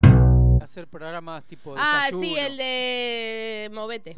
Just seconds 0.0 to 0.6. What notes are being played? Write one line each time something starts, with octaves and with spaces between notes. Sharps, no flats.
B1